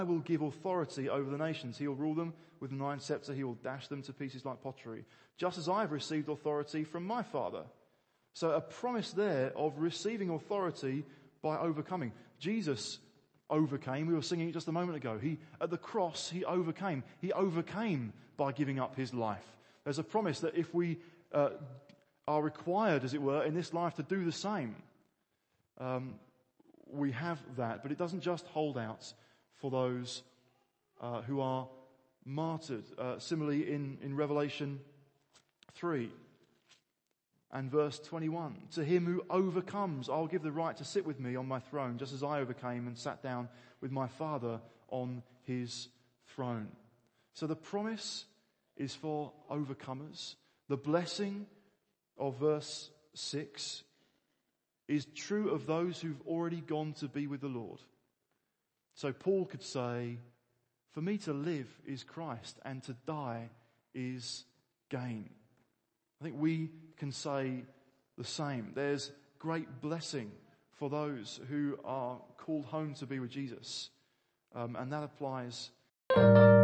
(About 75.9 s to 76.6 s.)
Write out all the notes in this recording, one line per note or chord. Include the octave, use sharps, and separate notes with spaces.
C5
A2 G3 A#4 D5
A#4 D5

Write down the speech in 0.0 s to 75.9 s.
will give authority over the nations. He will rule them with iron scepter. He will dash them to pieces like pottery, just as I have received authority from my father. So a promise there of receiving authority by overcoming. Jesus overcame. We were singing it just a moment ago. He, at the cross, he overcame. He overcame by giving up his life. There's a promise that if we uh, are required, as it were, in this life to do the same, um, we have that. But it doesn't just hold out for those uh, who are martyred. Uh, similarly, in, in Revelation 3, and verse 21. To him who overcomes, I'll give the right to sit with me on my throne, just as I overcame and sat down with my Father on his throne. So the promise is for overcomers. The blessing of verse 6 is true of those who've already gone to be with the Lord. So Paul could say, for me to live is Christ and to die is gain. I think we can say the same. There's great blessing for those who are called home to be with Jesus. Um, and that applies